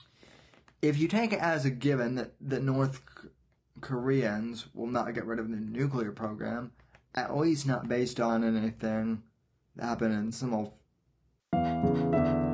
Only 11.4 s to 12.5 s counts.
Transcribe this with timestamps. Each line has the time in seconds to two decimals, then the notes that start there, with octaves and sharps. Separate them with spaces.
11.53 E2 E3 F5
11.83 E2 C#3 E3
12.13 E2 D3 E5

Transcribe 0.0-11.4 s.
If you take it as a given that, that North Koreans will not get rid of the nuclear program, at least not based on anything that happened in some